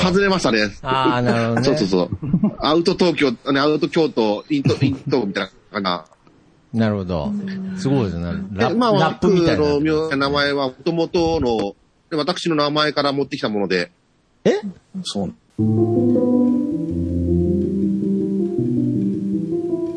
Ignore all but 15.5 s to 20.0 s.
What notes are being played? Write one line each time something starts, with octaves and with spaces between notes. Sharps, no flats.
A2
F4
B3
B3
D4
D4
E3
F2
F2
F3
G3
G3
G3
G3
G3
F4
B2
D4
G3
G3
E3
F4
E4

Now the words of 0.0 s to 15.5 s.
外れましたね。ああ、なるほどね。そうそうそう。アウト東京、あのアウト京都、イント、イントみたいな感なるほど。すごいですね。ラでまあ、ラップみたいな。僕の名前は、もともとの、で私の名前から持ってきたもので、え？そう。